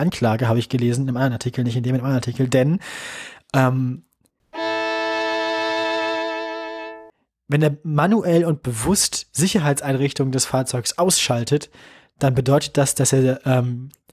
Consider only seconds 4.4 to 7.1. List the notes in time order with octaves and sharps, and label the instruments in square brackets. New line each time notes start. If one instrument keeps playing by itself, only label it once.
[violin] E4 A4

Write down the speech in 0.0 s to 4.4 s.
Anklage, habe ich gelesen in einem anderen Artikel, nicht in dem in einem anderen Artikel, denn ähm,